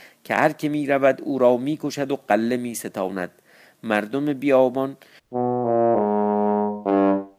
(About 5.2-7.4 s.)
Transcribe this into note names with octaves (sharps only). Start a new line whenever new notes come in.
B2
A#2
G#2
G2